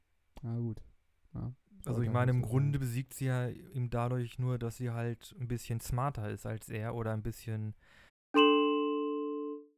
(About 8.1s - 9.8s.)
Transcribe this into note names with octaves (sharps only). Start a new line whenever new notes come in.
D4 A4 C6 E7 F#7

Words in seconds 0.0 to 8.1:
Na gut. Ja, also ich meine, im Grunde besiegt sie ja ihm dadurch nur, dass sie halt ein bisschen smarter ist als er oder ein bisschen